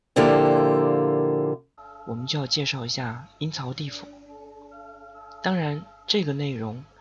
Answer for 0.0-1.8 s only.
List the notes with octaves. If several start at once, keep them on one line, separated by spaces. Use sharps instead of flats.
A#2 D3 F3 A#3 E4 G4